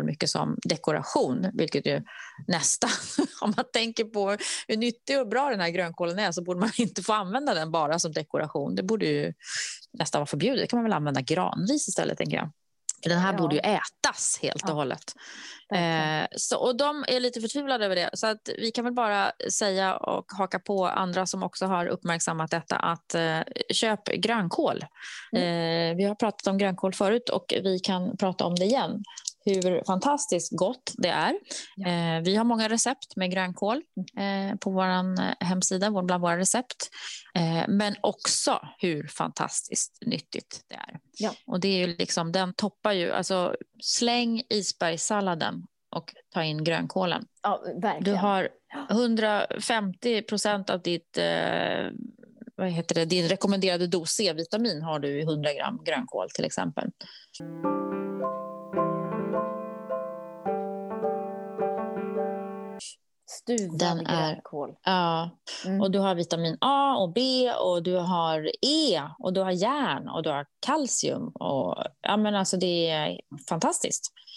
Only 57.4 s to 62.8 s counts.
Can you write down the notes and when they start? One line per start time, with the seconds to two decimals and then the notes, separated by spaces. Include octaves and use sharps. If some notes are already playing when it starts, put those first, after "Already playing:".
Already playing: E3 D4 C5
57.64 G3 D4 C5 A5 D6
57.92 G3
58.20 C5 E5 C6
58.73 G3
58.76 E3 C5 E5 C6
59.04 G3
59.12 A3
59.19 G3
59.33 A3 C5 E5 C6
59.90 C5 E5 C6
60.46 G3 A4 D5 G5
60.90 A3
61.02 G3 A4 D5 G5
61.58 G3 A4 D5 G5
61.78 A3
61.96 G3
62.15 A4 D5 G5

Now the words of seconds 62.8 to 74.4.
Stuvad den är, grönkål. Ja, mm. och du har vitamin A och B och du har E och du har järn och du har kalcium. Och, ja, men alltså det är fantastiskt.